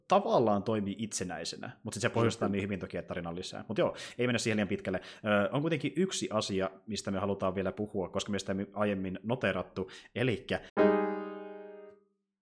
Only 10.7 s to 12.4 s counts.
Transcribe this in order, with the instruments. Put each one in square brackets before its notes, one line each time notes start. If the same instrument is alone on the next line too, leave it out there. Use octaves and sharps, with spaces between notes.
[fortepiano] G3 G#3 D#4 G#4